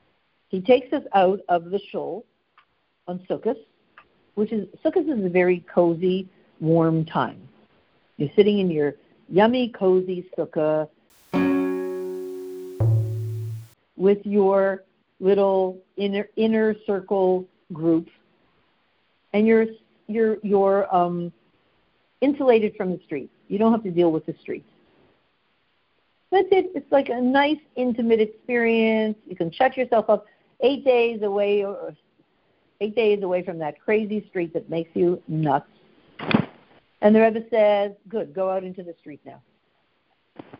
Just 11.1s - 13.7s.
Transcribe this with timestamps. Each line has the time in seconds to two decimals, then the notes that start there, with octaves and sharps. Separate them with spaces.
11.34 F#3 C#4
12.80 A2